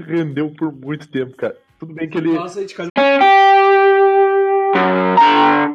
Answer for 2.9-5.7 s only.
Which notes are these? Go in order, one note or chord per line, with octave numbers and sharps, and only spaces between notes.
C#4
G4
F#2
D3 A#5